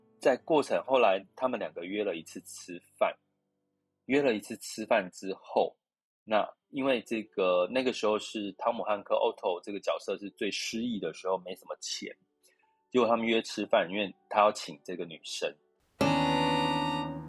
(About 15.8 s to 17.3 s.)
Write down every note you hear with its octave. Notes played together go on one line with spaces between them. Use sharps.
D#2 E3 B3 C#4 D4 A#5